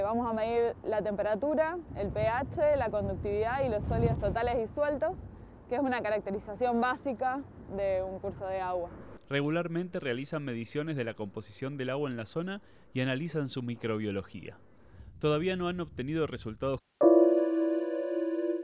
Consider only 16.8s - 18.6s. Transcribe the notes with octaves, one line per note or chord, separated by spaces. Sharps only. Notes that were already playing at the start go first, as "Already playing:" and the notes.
E4 F4 B4 C#5 D5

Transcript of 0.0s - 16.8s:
vamos a medir la temperatura, el pH, la conductividad y los sólidos totales y sueltos, que es una caracterización básica de un curso de agua. Regularmente realizan mediciones de la composición del agua en la zona y analizan su microbiología. Todavía no han obtenido resultados